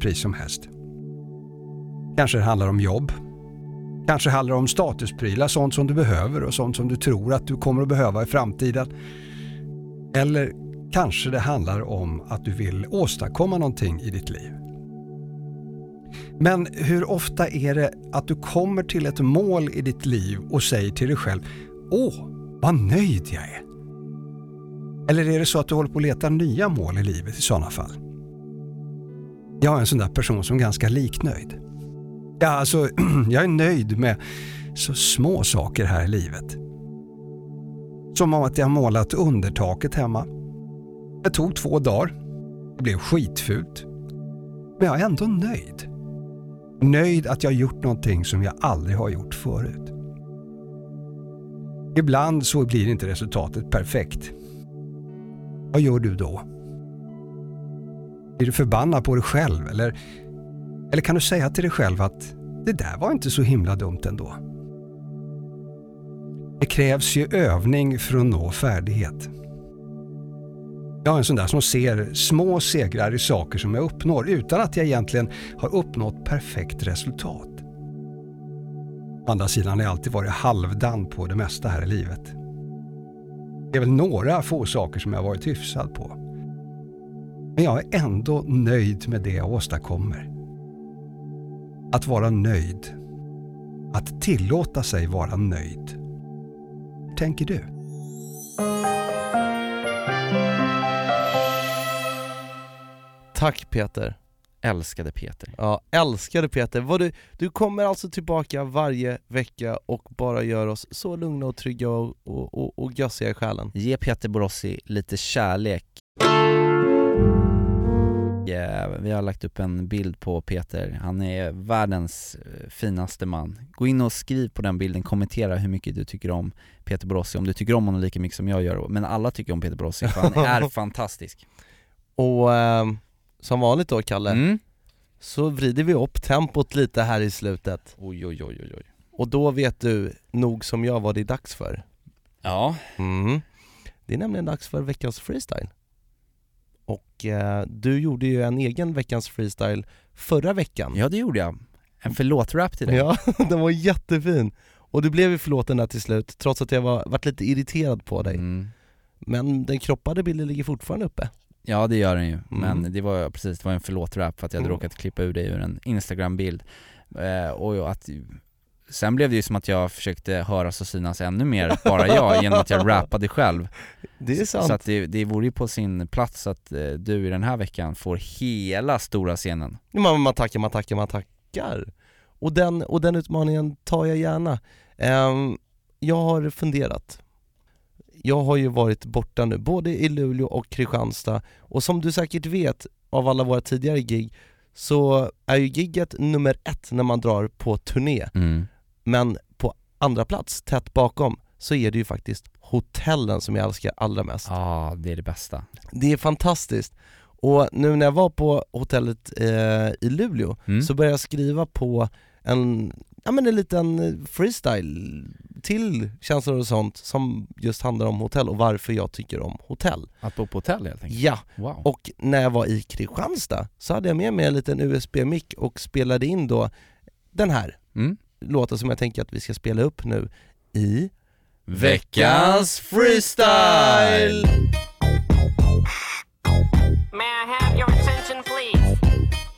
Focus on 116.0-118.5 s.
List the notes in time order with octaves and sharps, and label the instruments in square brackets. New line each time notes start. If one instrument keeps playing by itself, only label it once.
[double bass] D3 [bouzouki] A3 F4 A4
[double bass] C#4
[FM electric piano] A1 F2 G#2 [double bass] G3
[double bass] G2 A#3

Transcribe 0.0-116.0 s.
pris som helst. Kanske det handlar om jobb. Kanske handlar det om statusprylar, sånt som du behöver och sånt som du tror att du kommer att behöva i framtiden. Eller kanske det handlar om att du vill åstadkomma någonting i ditt liv. Men hur ofta är det att du kommer till ett mål i ditt liv och säger till dig själv Åh, vad nöjd jag är. Eller är det så att du håller på att leta nya mål i livet i sådana fall? Jag är en sån där person som är ganska liknöjd. Ja, alltså, jag är nöjd med så små saker här i livet. Som om att jag målat undertaket hemma. Det tog två dagar. Det blev skitfult. Men jag är ändå nöjd. Nöjd att jag gjort någonting som jag aldrig har gjort förut. Ibland så blir inte resultatet perfekt. Vad gör du då? Blir du förbannad på dig själv eller, eller kan du säga till dig själv att det där var inte så himla dumt ändå? Det krävs ju övning för att nå färdighet. Jag är en sån där som ser små segrar i saker som jag uppnår utan att jag egentligen har uppnått perfekt resultat. Å andra sidan har jag alltid varit halvdan på det mesta här i livet. Det är väl några få saker som jag varit hyfsad på. Men jag är ändå nöjd med det jag åstadkommer. Att vara nöjd. Att tillåta sig vara nöjd. Hur tänker du? Tack Peter. Älskade Peter. Ja, älskade Peter. Vad du, du kommer alltså tillbaka varje vecka och bara gör oss så lugna och trygga och, och, och, och gössiga i själen. Ge Peter Borossi lite kärlek.